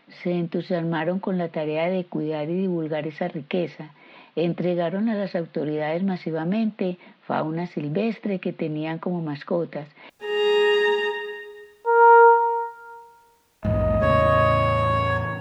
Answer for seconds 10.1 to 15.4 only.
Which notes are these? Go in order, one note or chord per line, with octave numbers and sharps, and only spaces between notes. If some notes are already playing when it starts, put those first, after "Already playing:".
G#4 A#5
A#4
A#1 E2 G#2 D#5
E2 A2 C#3 C#5